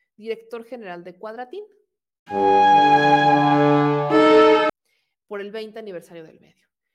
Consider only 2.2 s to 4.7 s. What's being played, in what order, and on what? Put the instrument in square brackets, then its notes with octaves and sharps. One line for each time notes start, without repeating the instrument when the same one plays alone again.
[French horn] G2 [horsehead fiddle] G#5
[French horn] D3
D3
[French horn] D#4 [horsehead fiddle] A4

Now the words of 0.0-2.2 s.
director general de Cuadratín,